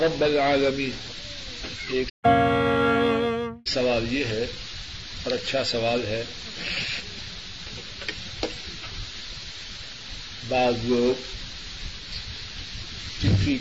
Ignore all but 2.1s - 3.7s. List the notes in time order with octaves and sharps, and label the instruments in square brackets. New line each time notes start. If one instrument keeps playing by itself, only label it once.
[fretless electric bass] C2 F2 A#2 [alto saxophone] A#3 [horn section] C#4 [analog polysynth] F5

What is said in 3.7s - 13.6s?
سوال یہ ہے اور اچھا سوال ہے۔ بعض لوگ چٹھی